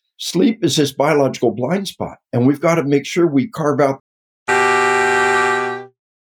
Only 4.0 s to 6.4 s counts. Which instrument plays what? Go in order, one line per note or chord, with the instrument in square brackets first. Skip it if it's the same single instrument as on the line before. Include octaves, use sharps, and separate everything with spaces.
[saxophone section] B2 G4